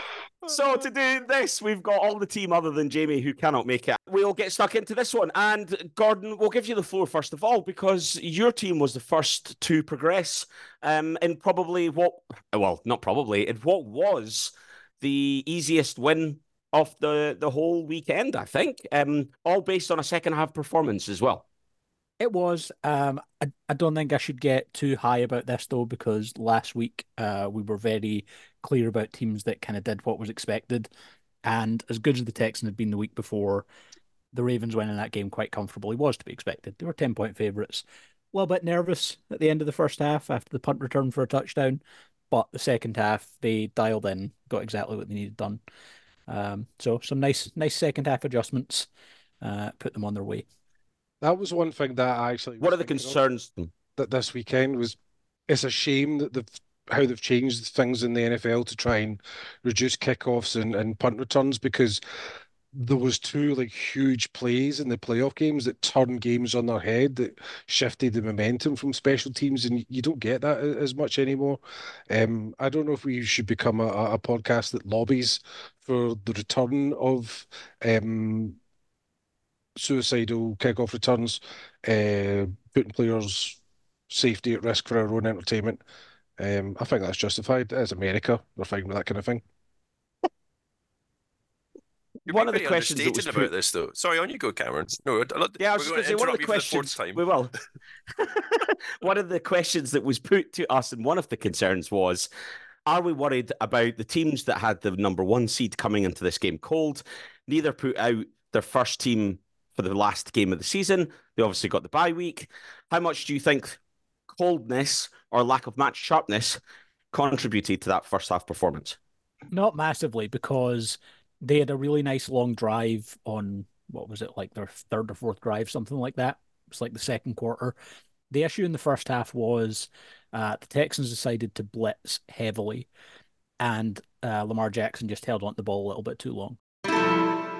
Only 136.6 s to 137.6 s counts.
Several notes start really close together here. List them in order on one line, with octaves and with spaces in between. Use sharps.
G3 E4 A4 F3